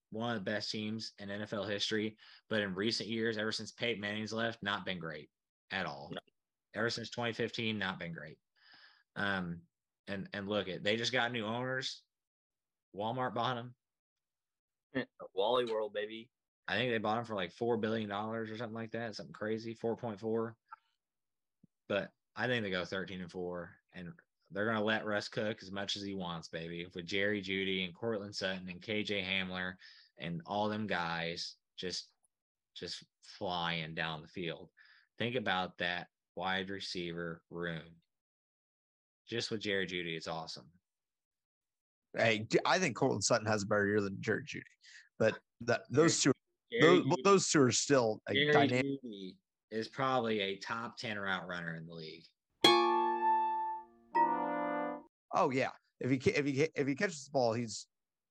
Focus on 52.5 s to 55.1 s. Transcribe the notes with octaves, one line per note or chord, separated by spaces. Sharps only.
A#3 F4 G#5 A5 C#6 D6
F3 B3 D4 E4 F4 A#5